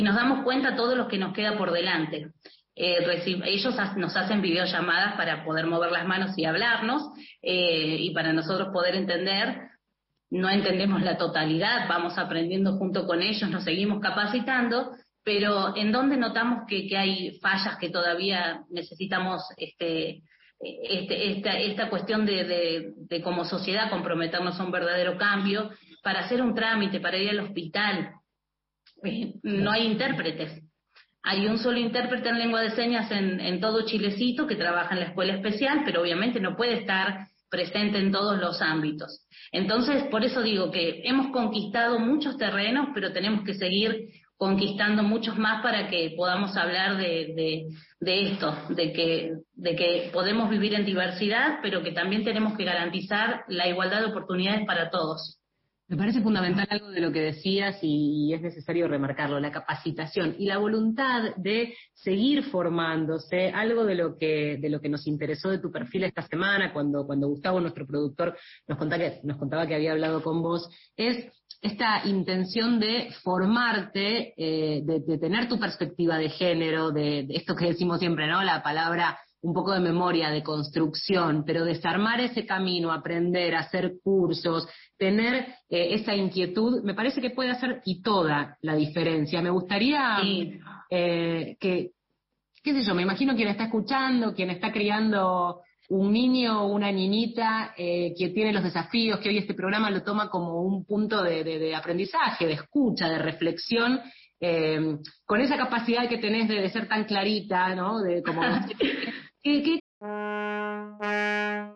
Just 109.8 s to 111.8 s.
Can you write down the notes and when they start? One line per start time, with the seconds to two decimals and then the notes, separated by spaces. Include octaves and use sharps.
110.03 G#3
111.01 G#3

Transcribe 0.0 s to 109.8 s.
nos damos cuenta todos los que nos queda por delante. Eh, ellos nos hacen videollamadas para poder mover las manos y hablarnos y para nosotros poder entender. No entendemos la totalidad, vamos aprendiendo junto con ellos, nos seguimos capacitando, pero en donde notamos que, hay fallas que todavía necesitamos este, este, esta, esta cuestión de, de, de, como sociedad comprometernos a un verdadero cambio, para hacer un trámite, para ir al hospital, eh, no hay intérpretes. Hay un solo intérprete en lengua de señas en, en todo Chilecito que trabaja en la escuela especial, pero obviamente no puede estar presente en todos los ámbitos. Entonces, por eso digo que hemos conquistado muchos terrenos, pero tenemos que seguir conquistando muchos más para que podamos hablar de, de, de, esto, de que, de que podemos vivir en diversidad, pero que también tenemos que garantizar la igualdad de oportunidades para todos. Me parece fundamental algo de lo que decías y, es necesario remarcarlo, la capacitación y la voluntad de seguir formándose, algo de lo que, de lo que nos interesó de tu perfil esta semana, cuando, cuando Gustavo, nuestro productor, nos contaba, que, nos contaba que había hablado con vos, es esta intención de formarte, eh, de, tener tu perspectiva de género, de, de esto que decimos siempre, ¿no? La palabra un poco de memoria, de construcción, pero desarmar ese camino, aprender, hacer cursos, tener eh, esa inquietud, me parece que puede hacer y toda la diferencia. Me gustaría eh, que, qué sé yo, me imagino quien está escuchando, quien está criando un niño o una niñita eh, que tiene los desafíos, que hoy este programa lo toma como un punto de, de, aprendizaje, de escucha, de reflexión, eh, con esa capacidad que tenés de, de, ser tan clarita, ¿no? De como ¿Qué,